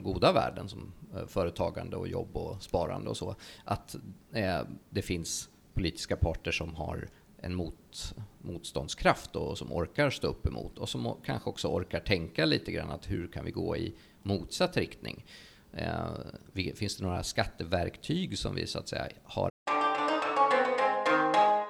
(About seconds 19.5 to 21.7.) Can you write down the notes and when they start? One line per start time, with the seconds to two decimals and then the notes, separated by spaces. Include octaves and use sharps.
19.67 D3 G4
19.81 G4
19.95 D3 D4
20.08 D#4
20.22 D3
20.36 C#4
20.51 B3 C4
20.65 B3
20.78 G#3 C4
21.06 D#3 C4
21.34 G#3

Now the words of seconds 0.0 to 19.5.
goda värden som företagande och jobb och sparande och så. Att det finns politiska parter som har en mot, motståndskraft och som orkar stå upp emot och som kanske också orkar tänka lite grann att hur kan vi gå i motsatt riktning. Eh, finns det några skatteverktyg som vi så att säga har